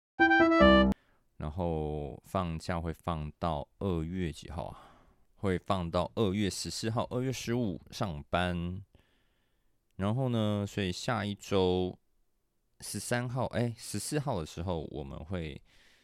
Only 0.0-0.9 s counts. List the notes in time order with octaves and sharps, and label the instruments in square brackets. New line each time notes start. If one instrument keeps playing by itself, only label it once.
[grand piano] E4 [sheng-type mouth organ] G5
[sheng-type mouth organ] G5
[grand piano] E4 [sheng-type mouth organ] E5
[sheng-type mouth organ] E5
[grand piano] C2 [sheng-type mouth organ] D5